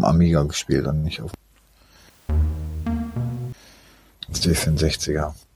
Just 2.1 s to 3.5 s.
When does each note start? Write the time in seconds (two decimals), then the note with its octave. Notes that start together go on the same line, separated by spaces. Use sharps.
2.29 D#2
2.86 A#3
3.16 B2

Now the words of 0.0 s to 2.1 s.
Amiga gespielt und nicht auf